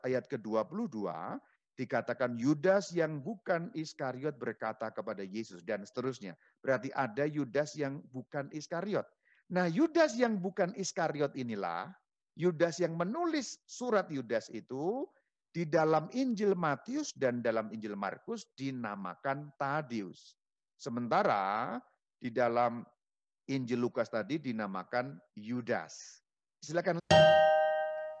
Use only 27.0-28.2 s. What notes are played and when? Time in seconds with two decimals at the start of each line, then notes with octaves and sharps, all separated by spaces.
27.11 D#5 G5 A#5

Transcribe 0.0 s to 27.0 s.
ayat ke-22, dikatakan Yudas yang bukan Iskariot berkata kepada Yesus dan seterusnya. Berarti ada Yudas yang bukan Iskariot. Nah, Yudas yang bukan Iskariot inilah Yudas yang menulis surat Yudas itu di dalam Injil Matius dan dalam Injil Markus dinamakan Tadius. Sementara di dalam Injil Lukas tadi dinamakan Yudas. Silakan